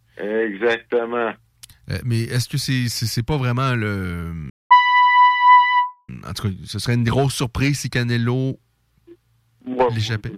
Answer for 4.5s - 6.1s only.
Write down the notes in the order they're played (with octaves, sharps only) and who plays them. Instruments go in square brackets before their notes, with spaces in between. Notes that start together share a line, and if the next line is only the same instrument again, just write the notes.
[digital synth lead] B5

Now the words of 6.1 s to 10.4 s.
en tout cas, ce serait une grosse surprise si Canelo Ouais,